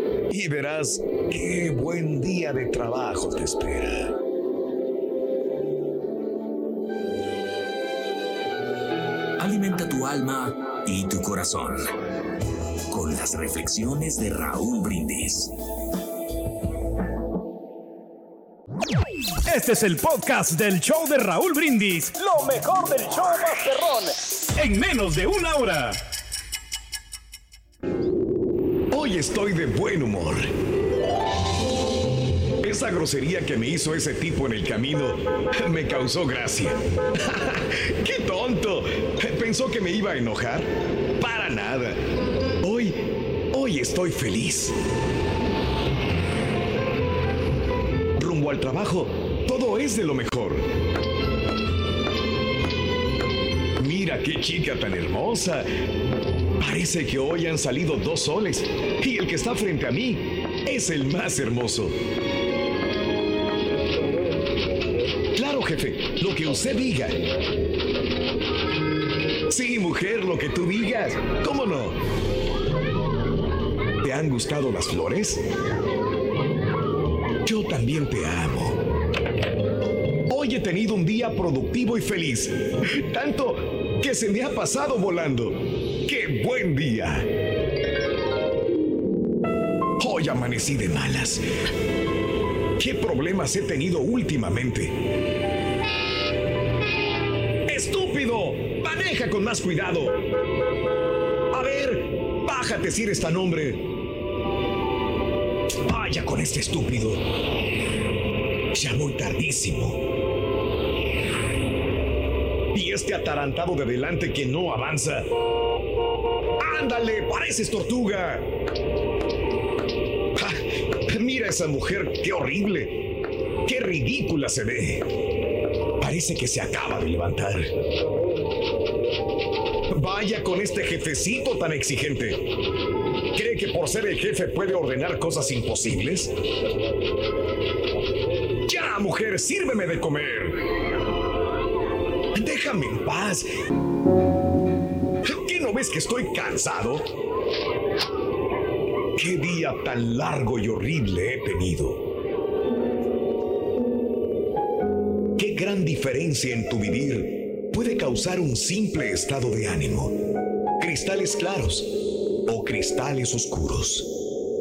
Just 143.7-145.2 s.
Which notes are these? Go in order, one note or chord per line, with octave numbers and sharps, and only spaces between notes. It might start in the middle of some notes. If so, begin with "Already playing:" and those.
Already playing: C#2 C#3 F3 A#3
F#1 F2 C#3 F#3
F2 D#3 F#3
C#3 F#3